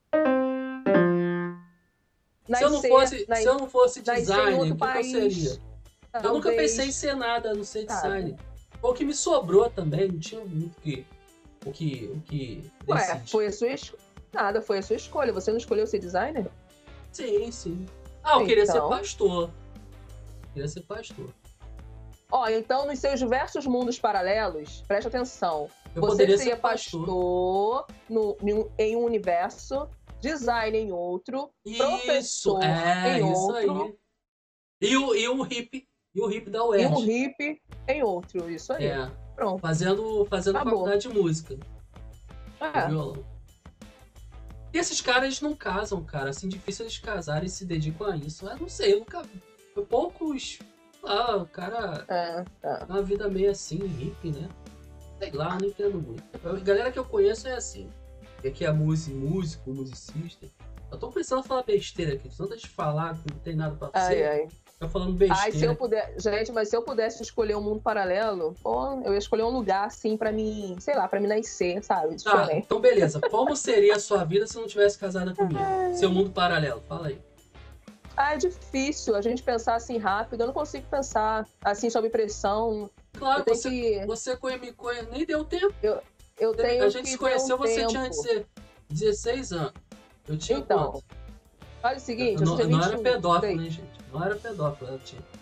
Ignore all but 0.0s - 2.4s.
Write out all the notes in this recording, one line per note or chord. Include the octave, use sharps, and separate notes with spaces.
D#4
C4
G3
F3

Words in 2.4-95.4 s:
se eu não Nascer- fosse, nas- se eu não fosse nascer designer, o que, que eu país, seria? Eu nunca talvez. pensei em ser nada, não ser designer. Foi o que me sobrou também, não tinha muito que, o que, o que Ué, foi a sua escolha. Nada, foi a sua escolha. Você não escolheu ser designer? Sim, sim. Ah, eu queria ser Então. pastor. Queria ser pastor. Ó, então nos seus diversos mundos paralelos, preste atenção. Eu você poderia seria ser pastor. pastor no, em um universo, designer em outro, Isso, professor é, em isso aí. outro. E o, e o hippie, e o hippie da e UERJ. um hippie em outro. Isso aí. É, Pronto. fazendo, fazendo Acabou. faculdade de música, É. violão. E esses caras não casam, cara. Assim, difícil eles casarem e se dedicam a isso. Eu não sei, eu nunca poucos. Ah, o cara É, é. uma vida meio assim, hippie, né? Sei lá, não entendo muito. A galera que eu conheço é assim. E aqui é músico, músico, musicista. Eu tô pensando em falar besteira aqui, tanto de falar que não tem nada pra Ai, fazer. ai. Tá falando besteira. Ai, se eu puder. Gente, mas se eu pudesse escolher um mundo paralelo, pô, eu ia escolher um lugar assim pra mim, sei lá, pra mim nascer, sabe? Tá, então beleza. Como seria a sua vida se não tivesse casada comigo? Seu mundo paralelo, fala aí. Ah, é difícil a gente pensar assim rápido. Eu não consigo pensar assim sob pressão. Claro, você, que. você me conhe... nem deu tempo. Eu tenho a gente se conheceu, um você tempo. tinha deze- 16 anos. Eu tinha Então, quanto? Faz o seguinte, Eu eu não, eu não era 21, pedófilo, sei. né, gente? Não era pedófilo, ela tinha.